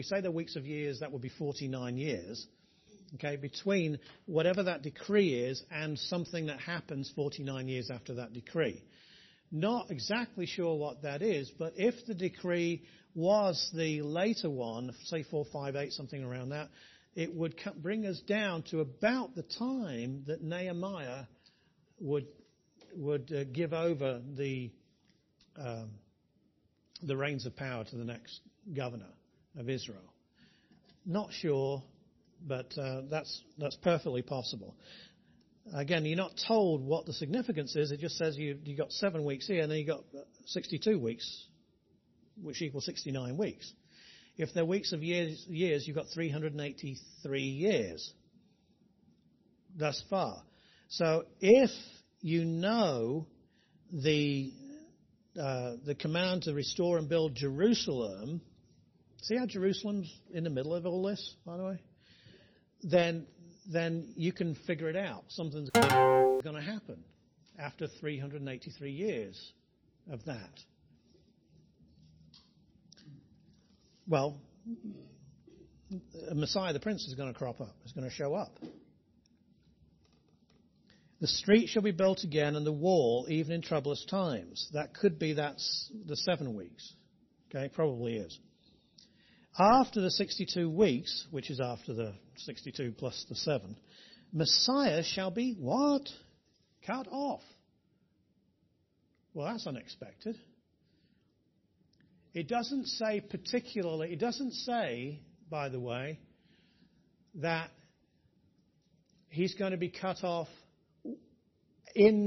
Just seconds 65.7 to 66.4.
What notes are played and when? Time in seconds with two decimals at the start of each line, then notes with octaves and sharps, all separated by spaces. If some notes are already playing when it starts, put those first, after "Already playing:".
65.75 A#3
65.82 C#3
65.90 C3